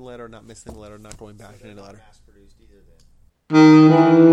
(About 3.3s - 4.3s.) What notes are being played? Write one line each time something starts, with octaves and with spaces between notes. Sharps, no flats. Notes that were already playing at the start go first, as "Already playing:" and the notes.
D#3
E3